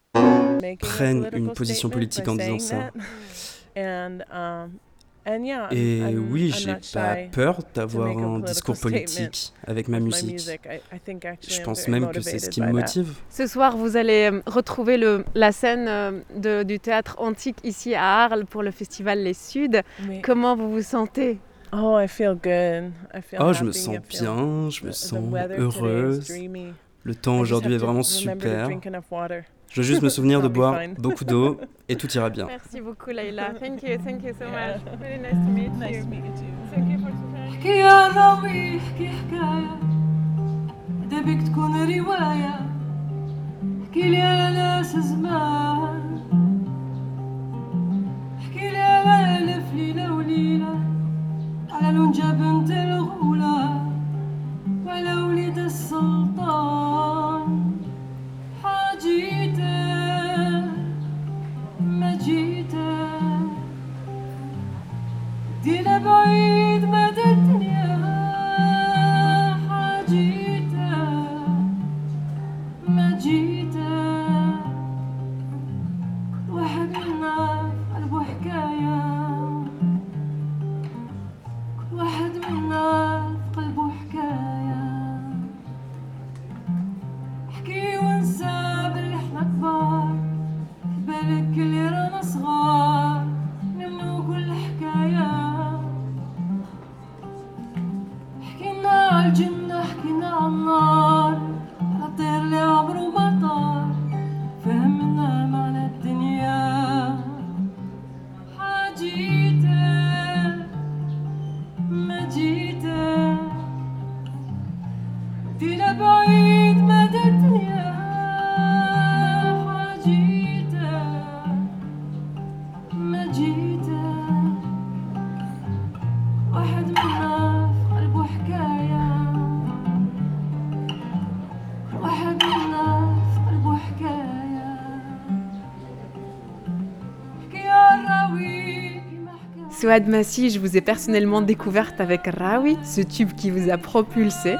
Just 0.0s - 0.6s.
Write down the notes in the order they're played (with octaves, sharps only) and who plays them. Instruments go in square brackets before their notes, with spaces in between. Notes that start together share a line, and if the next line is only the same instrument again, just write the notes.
[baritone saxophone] A#2 [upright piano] B3
[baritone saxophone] B2 [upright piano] C#4